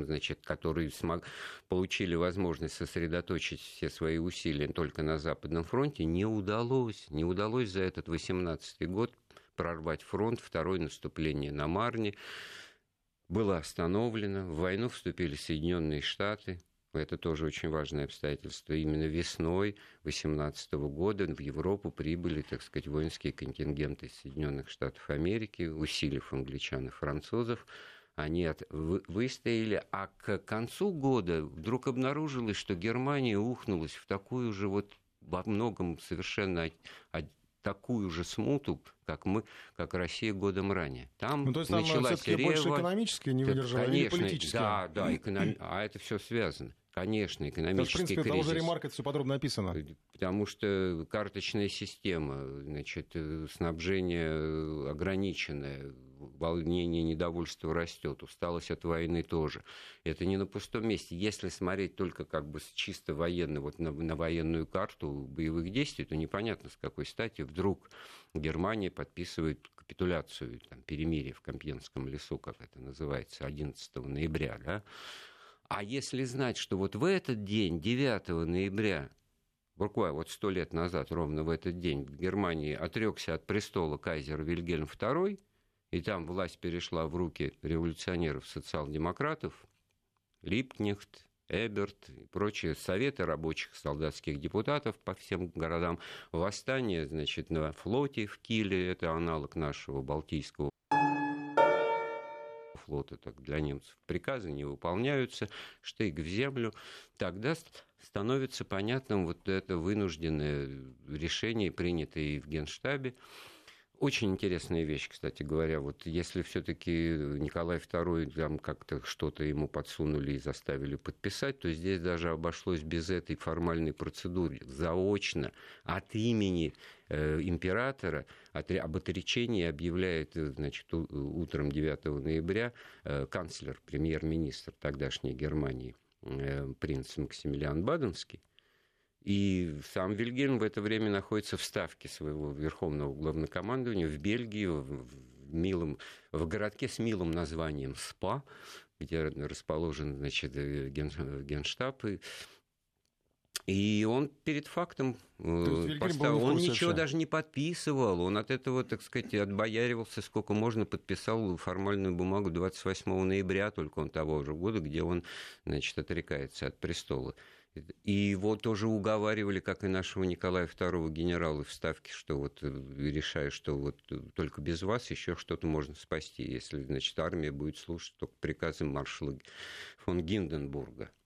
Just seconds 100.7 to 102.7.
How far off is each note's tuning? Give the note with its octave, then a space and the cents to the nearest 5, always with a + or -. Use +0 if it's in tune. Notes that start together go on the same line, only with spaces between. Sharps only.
D3 -15 G#5 +40
A#4 -35 D5 +0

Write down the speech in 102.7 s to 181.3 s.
флота, так для немцев приказы не выполняются, штык в землю. Тогда становится понятным вот это вынужденное решение, принятое в Генштабе, очень интересная вещь, кстати говоря. Вот если все-таки Николай II там как-то что-то ему подсунули и заставили подписать, то здесь даже обошлось без этой формальной процедуры. Заочно от имени э, императора об отречении объявляет значит, утром 9 ноября э, канцлер, премьер-министр тогдашней Германии э, принц Максимилиан Баденский. И сам Вильгельм в это время находится в ставке своего верховного главнокомандования в Бельгии, в, милом, в городке с милым названием СПА, где расположен значит, ген, генштаб. И, и он перед фактом э, поставил, он ничего даже не подписывал, он от этого, так сказать, отбояривался, сколько можно, подписал формальную бумагу 28 ноября только он того же года, где он, значит, отрекается от престола. И его тоже уговаривали, как и нашего Николая II генерала в Ставке, что вот э, решая, что вот только без вас еще что-то можно спасти, если, значит, армия будет слушать только приказы маршала фон Гинденбурга.